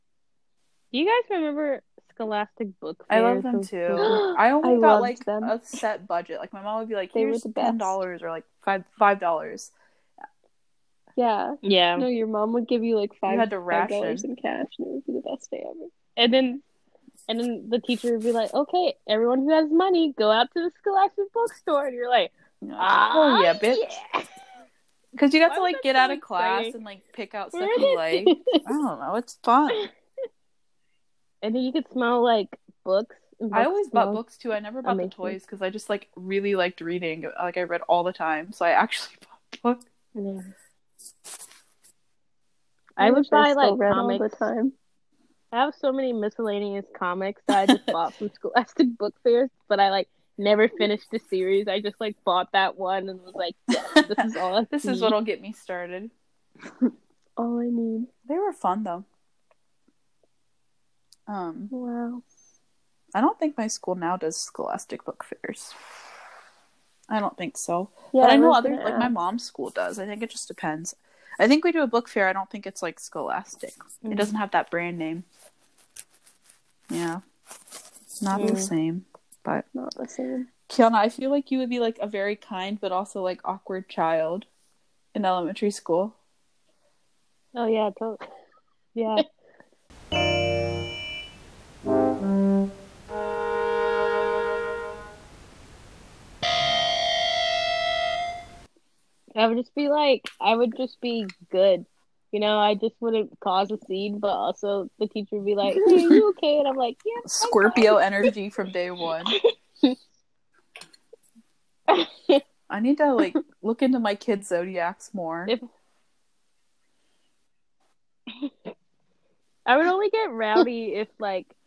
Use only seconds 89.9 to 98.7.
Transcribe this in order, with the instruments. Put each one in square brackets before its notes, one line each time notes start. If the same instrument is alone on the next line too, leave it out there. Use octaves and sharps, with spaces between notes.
[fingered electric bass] F#2 D#3 [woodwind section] A#2 [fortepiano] D#4 F4 [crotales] D7 E7 F#7
[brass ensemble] G#2 C3
G3
[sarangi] G#3 [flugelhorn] A#4
[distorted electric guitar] D5 E5 [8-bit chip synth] F5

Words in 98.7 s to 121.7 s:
I would just be like, I would just be good. you know, I just wouldn't cause a scene, but also the teacher would be like, hey, "Are you okay?" And I'm like, "Yeah." Scorpio energy from day one. I need to like look into my kids' zodiacs more. If- I would only get rowdy if like